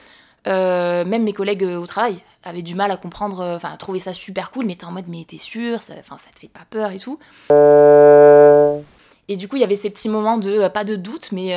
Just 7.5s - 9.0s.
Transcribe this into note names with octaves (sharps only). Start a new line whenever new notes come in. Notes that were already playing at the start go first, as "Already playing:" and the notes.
Already playing: D3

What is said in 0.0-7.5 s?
même mes collègues au travail avaient du mal à comprendre, enfin à trouver ça super cool, mais t'es en mode mais t'es sûr, ça, ça te fait pas peur et tout.